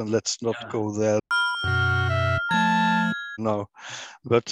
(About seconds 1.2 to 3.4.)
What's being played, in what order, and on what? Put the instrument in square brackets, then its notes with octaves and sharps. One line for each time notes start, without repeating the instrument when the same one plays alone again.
[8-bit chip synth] B5 [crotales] F6
[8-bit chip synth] F#2 B2 [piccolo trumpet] F#4
[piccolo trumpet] E5
[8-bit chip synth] F3 A3 [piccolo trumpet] A5 [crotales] G#6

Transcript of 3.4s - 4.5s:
now. But